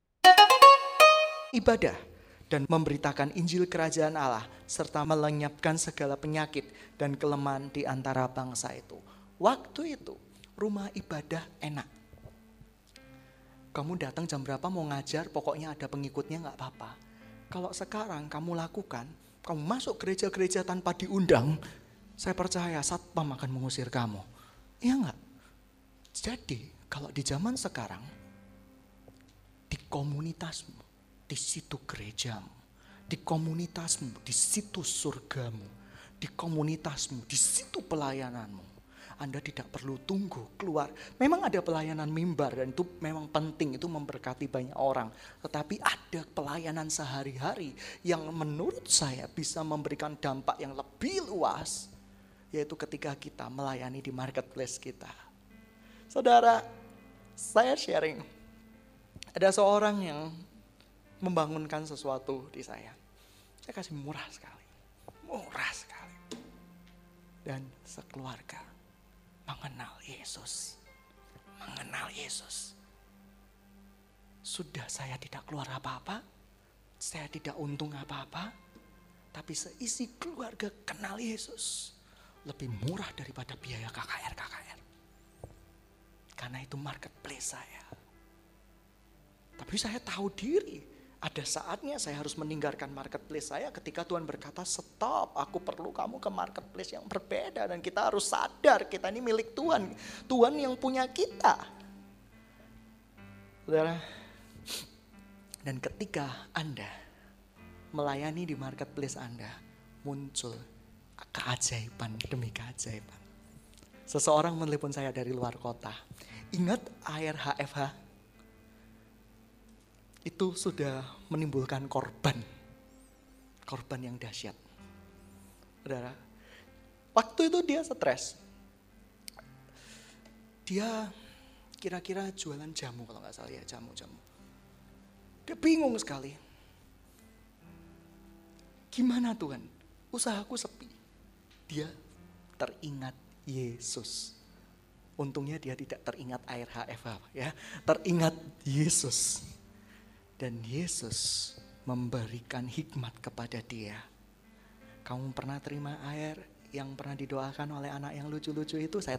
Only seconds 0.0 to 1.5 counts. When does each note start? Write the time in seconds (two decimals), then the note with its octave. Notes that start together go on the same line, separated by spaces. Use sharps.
0.24 F#4
0.38 G#4
0.50 C5
0.62 C#5
1.00 D#5